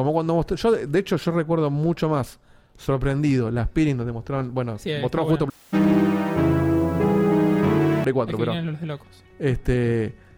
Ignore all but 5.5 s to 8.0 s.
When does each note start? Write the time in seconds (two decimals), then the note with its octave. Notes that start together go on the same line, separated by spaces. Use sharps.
5.72 G2 E3 G3 D#4
6.35 F2 C#3 E3 E4
6.99 G#2 E3 G3 G#4
7.31 D#4
7.62 F#2 D3 F#3 A3 E4